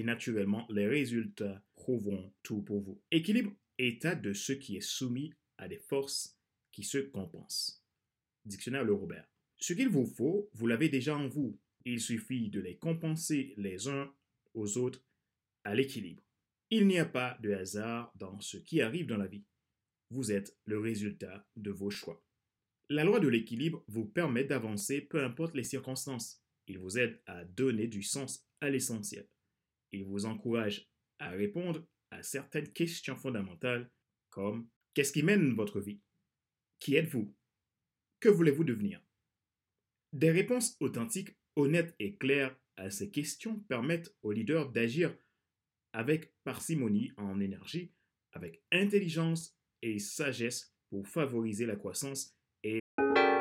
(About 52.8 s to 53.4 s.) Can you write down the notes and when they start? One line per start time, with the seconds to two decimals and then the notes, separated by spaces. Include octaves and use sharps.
52.98 C#4 G#4
53.10 A4
53.16 F#4 A#4 D5 G5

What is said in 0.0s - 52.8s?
naturellement les résultats prouveront tout pour vous. Équilibre, état de ce qui est soumis à des forces qui se compensent. Dictionnaire Le Robert. Ce qu'il vous faut, vous l'avez déjà en vous. Il suffit de les compenser les uns aux autres à l'équilibre. Il n'y a pas de hasard dans ce qui arrive dans la vie. Vous êtes le résultat de vos choix. La loi de l'équilibre vous permet d'avancer peu importe les circonstances. Il vous aide à donner du sens à l'essentiel. Il vous encourage à répondre à certaines questions fondamentales comme qu'est-ce qui mène votre vie? Qui êtes-vous? Que voulez-vous devenir? Des réponses authentiques, honnêtes et claires à ces questions permettent au leader d'agir avec parcimonie en énergie, avec intelligence et sagesse pour favoriser la croissance et